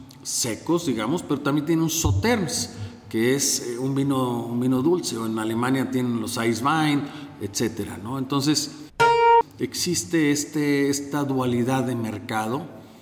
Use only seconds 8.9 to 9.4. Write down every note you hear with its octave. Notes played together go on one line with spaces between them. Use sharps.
A#4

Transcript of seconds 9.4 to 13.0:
existe este, esta dualidad de mercado